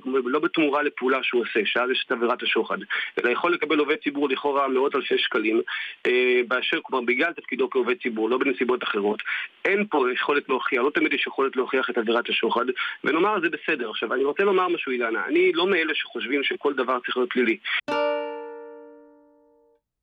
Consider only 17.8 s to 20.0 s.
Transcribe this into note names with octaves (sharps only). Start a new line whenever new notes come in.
D4 A#4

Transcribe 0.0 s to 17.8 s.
לא בתמורה לפעולה שהוא עושה, שאז יש את עבירת השוחד. אלא יכול לקבל עובד ציבור לכאורה מאות אלפי שקלים אה, באשר, כלומר בגלל תפקידו כעובד ציבור, לא בנסיבות אחרות. אין פה יכולת להוכיח, לא תמיד יש יכולת להוכיח את עבירת השוחד, ונאמר זה בסדר. עכשיו, אני רוצה לומר משהו, אילנה, אני לא מאלה שחושבים שכל דבר צריך להיות פלילי.